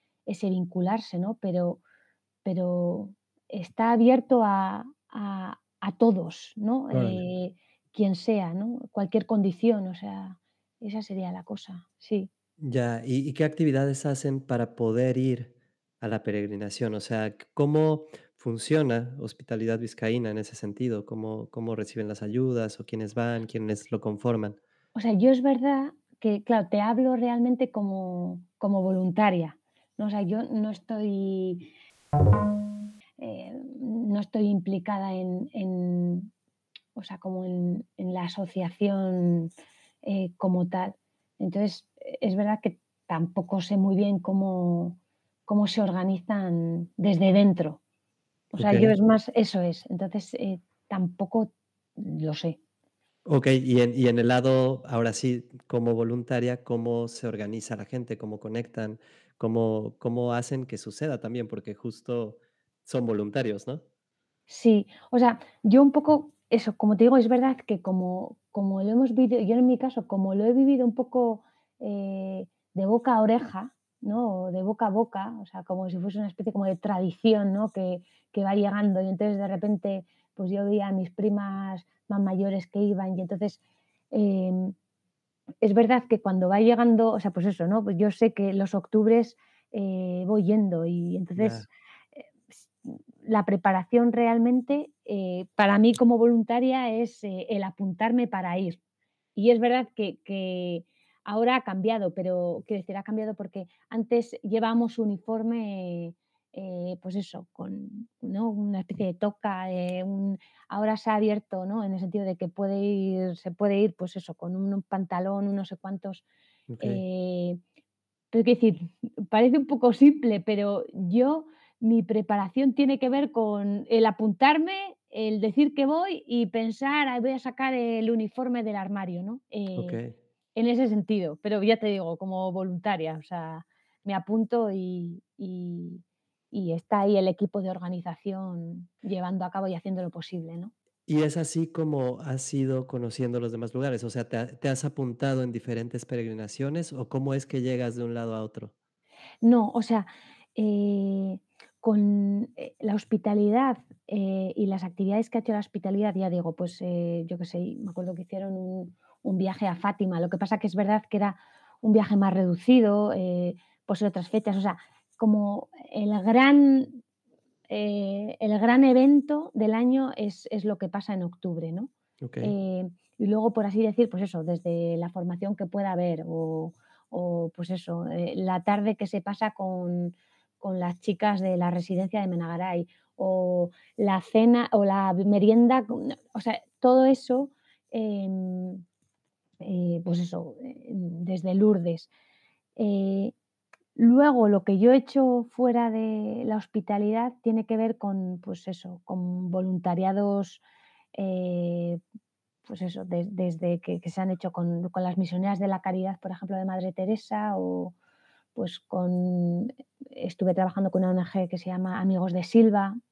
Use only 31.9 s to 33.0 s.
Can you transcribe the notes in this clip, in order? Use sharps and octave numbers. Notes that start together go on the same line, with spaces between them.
D3
F#2
G#2
G#3